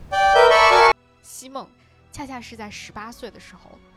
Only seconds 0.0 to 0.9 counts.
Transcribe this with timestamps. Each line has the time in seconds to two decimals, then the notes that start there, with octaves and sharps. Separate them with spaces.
0.12 D5 G5
0.35 A#4 B4 E5 G6
0.50 D5 E5 A5 B5 C#6
0.71 F#4 A#4 G#5 A5 C#6